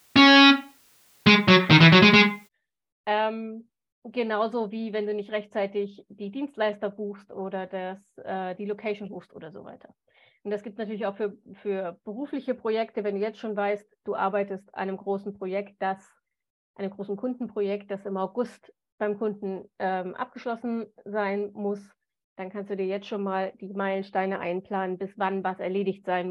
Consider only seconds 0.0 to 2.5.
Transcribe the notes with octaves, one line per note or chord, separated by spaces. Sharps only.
C#4
G#3
F#3
D#3
E3
F#3
G#3
G#3